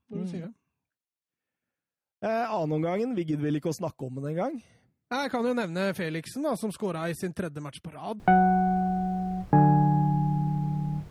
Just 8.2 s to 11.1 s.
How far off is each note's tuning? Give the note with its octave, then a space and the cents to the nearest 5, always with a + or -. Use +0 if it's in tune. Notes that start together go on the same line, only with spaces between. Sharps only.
F#3 +0 F#5 +0
D3 +30 F#3 +0 G#5 +0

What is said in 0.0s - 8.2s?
Når du mm. sier det. Eh, Annenomgangen, vi gidder vel ikke å snakke om den engang. Jeg kan jo nevne Felixen, da, som skåra i sin tredje match på rad.